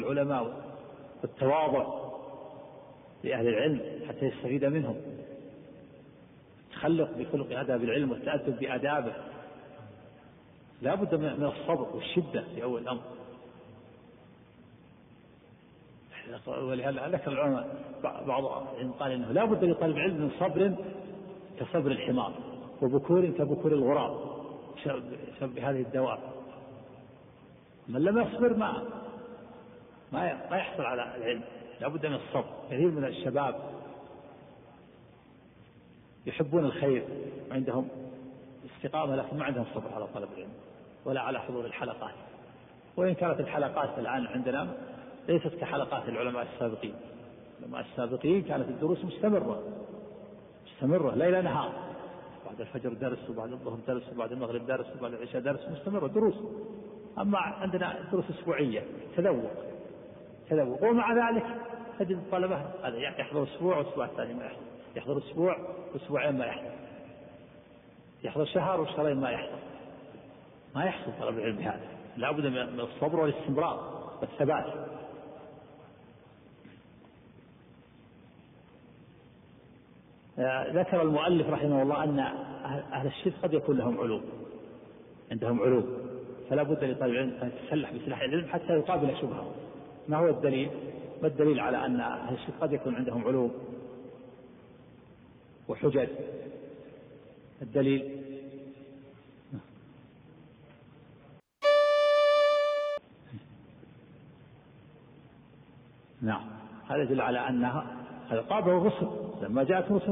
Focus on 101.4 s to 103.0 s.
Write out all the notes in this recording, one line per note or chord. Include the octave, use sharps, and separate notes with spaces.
D5